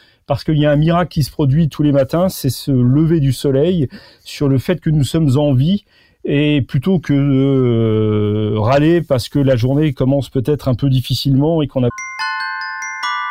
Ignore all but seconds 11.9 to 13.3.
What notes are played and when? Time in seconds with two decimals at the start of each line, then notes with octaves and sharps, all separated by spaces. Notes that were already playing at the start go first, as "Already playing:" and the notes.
Already playing: C6 F#6
11.98 C7
12.19 A5 C6 F#6 A6
12.40 G6
12.61 A6
12.82 C7
13.03 B5 D6 F#6 B6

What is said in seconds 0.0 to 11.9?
parce qu'il y a un miracle qui se produit tous les matins, c'est ce lever du soleil sur le fait que nous sommes en vie et plutôt que de euh, râler parce que la journée commence peut-être un peu difficilement et qu'on a